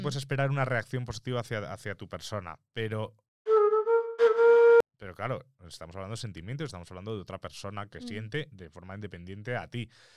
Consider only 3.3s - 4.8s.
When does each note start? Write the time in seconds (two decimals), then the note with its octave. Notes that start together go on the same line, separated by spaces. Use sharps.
3.47 A4
3.57 G#4
3.71 A4
3.85 A#4
4.19 A#4
4.27 A4
4.35 A#4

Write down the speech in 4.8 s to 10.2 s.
pero claro, estamos hablando de sentimientos, estamos hablando de otra persona que Mm. siente de forma independiente a ti.